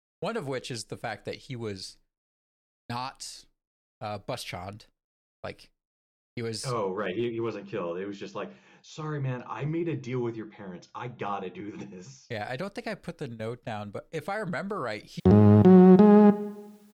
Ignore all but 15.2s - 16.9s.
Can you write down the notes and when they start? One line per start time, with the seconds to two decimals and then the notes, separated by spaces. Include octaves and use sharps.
15.25 F#2
15.31 G#2
15.65 F#3
15.99 G#3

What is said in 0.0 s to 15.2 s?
One of which is the fact that he was not uh, bus chand, like He was Oh, right. He, he wasn't killed. It was just like, sorry, man, I made a deal with your parents. I gotta do this. Yeah, I don't think I put the note down, but if I remember right, he